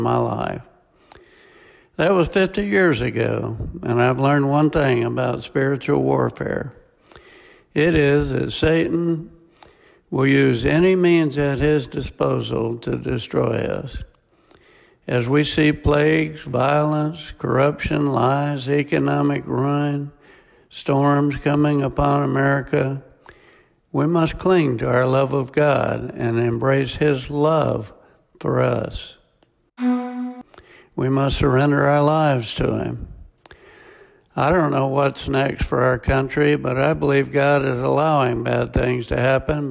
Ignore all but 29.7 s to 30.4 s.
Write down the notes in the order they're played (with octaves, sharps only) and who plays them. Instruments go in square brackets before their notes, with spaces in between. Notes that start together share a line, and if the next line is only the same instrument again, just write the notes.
[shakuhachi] B3